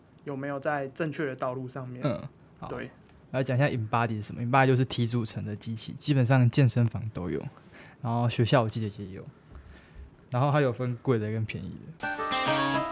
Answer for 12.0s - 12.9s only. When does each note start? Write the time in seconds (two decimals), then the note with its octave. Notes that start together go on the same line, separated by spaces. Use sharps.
12.03 D4 G5
12.18 G4 A4 D#5
12.32 C4
12.46 C#3 C#4 D#4 G5
12.57 C#5
12.74 E4 D#5 F5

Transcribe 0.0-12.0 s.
有没有在正确的道路上面？嗯，对。来讲一下 InBody 是什么？InBody 就是体组成的机器，基本上健身房都有，然后学校我记得也有，然后它有分贵的跟便宜的。